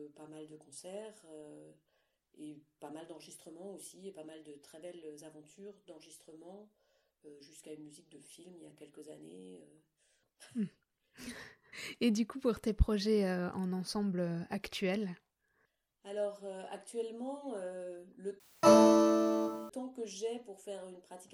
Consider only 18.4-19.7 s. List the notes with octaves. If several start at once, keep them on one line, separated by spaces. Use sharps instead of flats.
A3 D4 E4